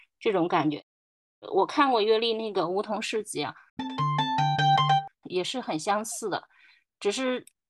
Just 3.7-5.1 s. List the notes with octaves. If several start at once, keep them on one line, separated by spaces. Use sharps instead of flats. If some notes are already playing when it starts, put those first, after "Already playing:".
C4 A5
A5
D3 C6
C4 A5
D3 G5
D3 G5
D3 C6
G5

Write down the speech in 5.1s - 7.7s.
也是很相似的，只是。